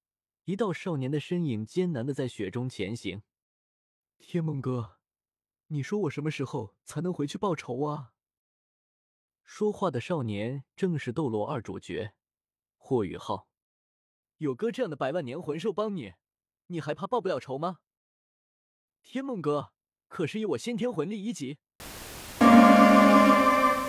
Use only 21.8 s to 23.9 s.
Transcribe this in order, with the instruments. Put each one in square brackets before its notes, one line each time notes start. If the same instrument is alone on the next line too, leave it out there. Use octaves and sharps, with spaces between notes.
[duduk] G#3 [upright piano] A#3 [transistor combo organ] C4 D5 [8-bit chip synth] C#4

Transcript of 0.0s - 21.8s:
一道少年的身影艰难的在雪中前行。天梦哥，你说我什么时候才能回去报仇啊？说话的少年正是斗罗二主角霍雨浩。有哥这样的百万年魂兽帮你，你还怕报不了仇吗？天梦哥，可是以我先天魂力一级，